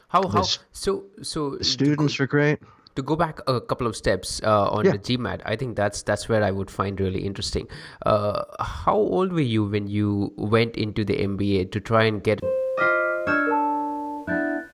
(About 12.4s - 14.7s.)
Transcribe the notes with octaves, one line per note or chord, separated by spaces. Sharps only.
C5
F4 D#5 D6 F6 B6
D4 C#5 E6 F6 G6 G#6
A#4 A5
B3 D4 E4 F#6 G6 A6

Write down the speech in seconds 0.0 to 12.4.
how how so so the students were great to go back a couple of steps uh, on yeah. the GMAT, I think that's that's where I would find really interesting. Uh, how old were you when you went into the MBA to try and get